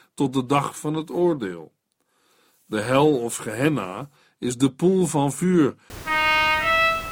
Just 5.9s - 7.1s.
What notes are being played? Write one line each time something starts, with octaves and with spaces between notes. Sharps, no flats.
D#4
E5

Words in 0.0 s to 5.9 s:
tot de dag van het oordeel. De hel of Gehenna is de poel van vuur